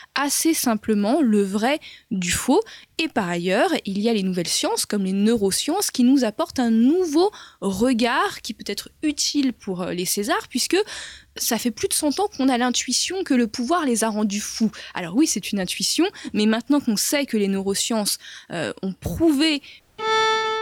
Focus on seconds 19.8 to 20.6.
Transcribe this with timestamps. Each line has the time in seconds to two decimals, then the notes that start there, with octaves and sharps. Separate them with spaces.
20.02 A4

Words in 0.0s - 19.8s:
assez simplement le vrai du faux. Et par ailleurs, il y a les nouvelles sciences comme les neurosciences qui nous apportent un nouveau regard qui peut être utile pour euh, les Césars puisque ça fait plus de 100 ans qu'on a l'intuition que le pouvoir les a rendus fous. Alors oui, c'est une intuition, mais maintenant qu'on sait que les neurosciences euh, ont prouvé